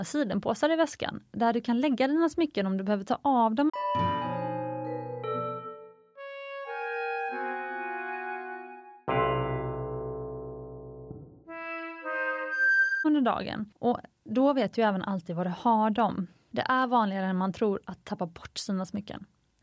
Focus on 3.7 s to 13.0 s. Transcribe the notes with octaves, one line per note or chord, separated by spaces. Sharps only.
D5 B5
B2 F3 B3 D4 A4
D#4 C5 C#5 G#5
A#4 B4
A4 D5 E6
C#5
A#4 G5 G#5
B3 C4 F#4 G#5
F4
B1 C3 E4 B4 F5
E4
D#4 C5
G6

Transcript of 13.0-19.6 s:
under dagen. Och då vet du även alltid var du har dem. Det är vanligare än man tror att tappa bort sina smycken.